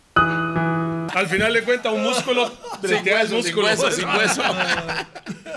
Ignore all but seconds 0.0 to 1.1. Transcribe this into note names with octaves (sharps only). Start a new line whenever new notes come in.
E3 D#6 F#6
E3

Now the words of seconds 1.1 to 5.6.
Al final de cuentas, un músculo el hueso, sin músculo. hueso, sin hueso.